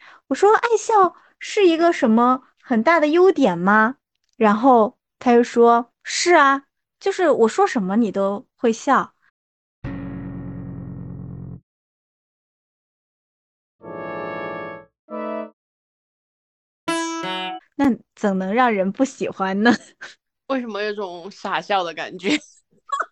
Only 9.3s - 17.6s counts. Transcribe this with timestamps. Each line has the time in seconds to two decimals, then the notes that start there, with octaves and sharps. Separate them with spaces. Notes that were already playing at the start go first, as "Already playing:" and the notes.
9.84 F1 A2 F#3 C#4
13.82 A#1 G#2 E3 A4 C#5 D5
15.11 A3 D#4 B4 D5 E5
16.88 E4
17.23 F#3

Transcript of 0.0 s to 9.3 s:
我说爱笑是一个什么很大的优点吗？然后她又说是啊，就是我说什么你都会笑，